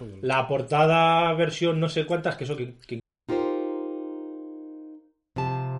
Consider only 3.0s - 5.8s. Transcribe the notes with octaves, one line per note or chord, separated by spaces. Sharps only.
D#4 F4 G4 A#4 C5
C3 F3 G4 A5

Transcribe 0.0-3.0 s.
fútbol. la portada versión no sé cuántas, que eso, ¿quién, quién